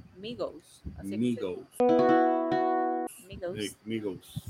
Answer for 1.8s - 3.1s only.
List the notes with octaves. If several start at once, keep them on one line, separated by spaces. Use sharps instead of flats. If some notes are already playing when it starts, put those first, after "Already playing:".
Already playing: B3
E4
F#4
E4
F#4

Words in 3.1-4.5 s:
Migos. Migos.